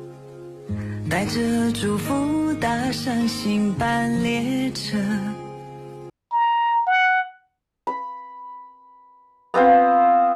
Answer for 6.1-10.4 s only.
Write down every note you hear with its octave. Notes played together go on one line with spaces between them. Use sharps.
A#5
F#5
B5
B3 C4 F4 C5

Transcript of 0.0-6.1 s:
带着祝福搭上新班列车，